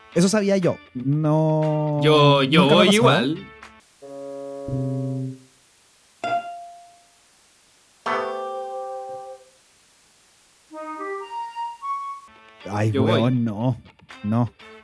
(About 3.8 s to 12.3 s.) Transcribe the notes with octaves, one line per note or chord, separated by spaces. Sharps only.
C#3
C3
F5
A3 B3 G4 C5
D#4
G4
A#5
C#6